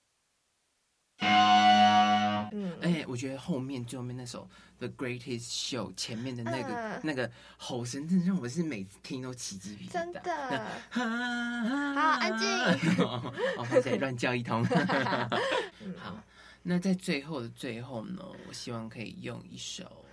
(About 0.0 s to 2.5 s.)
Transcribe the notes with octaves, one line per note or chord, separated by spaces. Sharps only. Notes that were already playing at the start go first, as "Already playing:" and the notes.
G#2 F#5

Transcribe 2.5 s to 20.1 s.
嗯，而且我觉得。后面最后面那首《The Greatest Show》前面的那个、uh, 那个吼声，真的让我是每次听都起鸡皮疙瘩。真的， 好安静，我开始乱叫一通。好，那在最后的最后呢，我希望可以用一首、